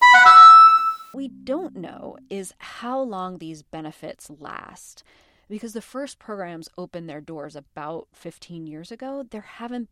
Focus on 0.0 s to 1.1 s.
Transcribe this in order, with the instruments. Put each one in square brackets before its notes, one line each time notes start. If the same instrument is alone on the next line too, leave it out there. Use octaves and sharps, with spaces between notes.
[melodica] B5
F#5
E6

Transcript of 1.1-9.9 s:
we don't know is how long these benefits last. Because the first programs opened their doors about 15 years ago, there haven't